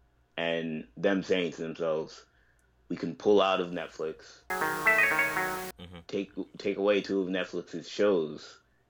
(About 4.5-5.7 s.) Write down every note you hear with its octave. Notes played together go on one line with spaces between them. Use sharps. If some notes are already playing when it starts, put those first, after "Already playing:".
Already playing: F#3 G#4
D#3
A3 E5
D#5
C#5
D#3
C#5
F#3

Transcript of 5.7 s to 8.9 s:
Mhm. take take away two of Netflix's shows,